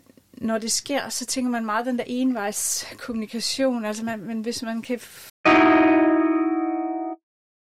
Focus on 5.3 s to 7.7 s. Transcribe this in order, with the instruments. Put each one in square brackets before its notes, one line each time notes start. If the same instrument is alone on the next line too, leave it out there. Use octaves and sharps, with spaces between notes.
[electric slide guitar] D#4 E4 F#4 D#5